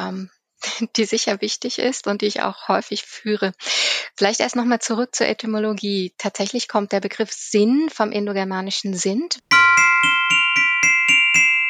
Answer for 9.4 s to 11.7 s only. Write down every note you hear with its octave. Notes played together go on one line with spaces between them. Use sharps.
C6 F6 B6 D7
C7 E7
E7 G7
D7 F7
B6 D7
C7 E7
D7 F7
C7 E7